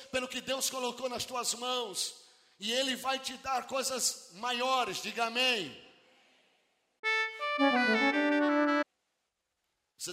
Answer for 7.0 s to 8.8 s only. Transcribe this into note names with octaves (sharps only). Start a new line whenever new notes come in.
A4
D5
C#4 D5
B3 B4
A3
C#4 A4
D4 G4
G4
F#4
E4
E4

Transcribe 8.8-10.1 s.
Você